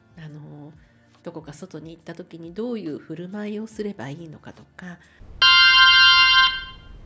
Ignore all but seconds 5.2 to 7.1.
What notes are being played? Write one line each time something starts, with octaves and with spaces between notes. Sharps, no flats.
C6 F6 G6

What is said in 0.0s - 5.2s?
あのどこか外に行った時にどういう振る舞いをすればいいのかとか。